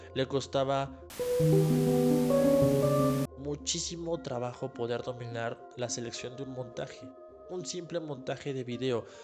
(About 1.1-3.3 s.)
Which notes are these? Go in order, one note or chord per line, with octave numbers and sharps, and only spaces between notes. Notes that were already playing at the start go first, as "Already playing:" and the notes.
B4
D#3
G4
B3
B3
D4
C#5
C#4
C#3
D5
C4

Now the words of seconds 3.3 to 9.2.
muchísimo trabajo poder dominar la selección de un montaje. Un simple montaje de video